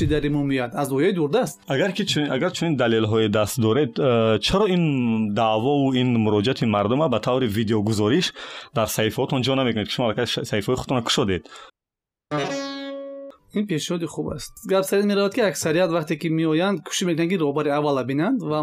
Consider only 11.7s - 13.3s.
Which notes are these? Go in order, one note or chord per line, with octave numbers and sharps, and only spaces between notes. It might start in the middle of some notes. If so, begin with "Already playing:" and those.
D3
C#3
F#3
C#4